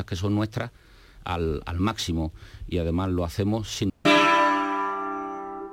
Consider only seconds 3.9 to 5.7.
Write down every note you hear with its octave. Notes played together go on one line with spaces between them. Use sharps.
G3 D4 E4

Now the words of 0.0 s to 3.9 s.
que son nuestras al, máximo y además lo hacemos sin